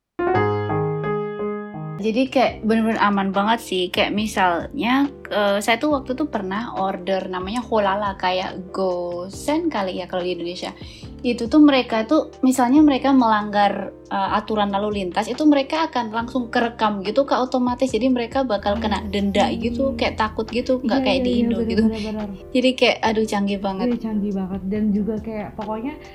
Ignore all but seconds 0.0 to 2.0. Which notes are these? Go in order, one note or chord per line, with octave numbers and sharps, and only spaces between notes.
F4
F#4
G#2 G#4
D#3 G#4
G#3 G#4
G#3
D#3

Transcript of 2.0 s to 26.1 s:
Jadi kayak bener-bener aman banget sih. Kayak misalnya uh, saya tuh waktu tuh pernah order namanya Holala kayak Gosen kali ya kalau di Indonesia itu tuh mereka tuh misalnya mereka melanggar uh, aturan lalu lintas itu mereka akan langsung kerekam gitu ke otomatis. Jadi mereka bakal kena denda gitu kayak takut gitu nggak Iya, kayak iya, di iya, Indo bener, gitu. bener, bener. jadi kayak aduh canggih banget. Iya canggih banget. Dan juga kayak pokoknya